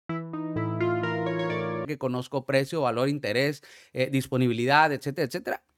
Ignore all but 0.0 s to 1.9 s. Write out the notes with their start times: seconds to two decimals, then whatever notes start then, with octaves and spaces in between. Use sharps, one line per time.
0.09 E3 E4
0.33 D#4
0.56 A2 E4
0.80 F4
1.03 E3 A#4
1.26 C#5
1.39 C#5
1.50 A2 D5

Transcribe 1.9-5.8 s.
que conozco precio, valor, interés, eh, disponibilidad, etcétera, etcétera.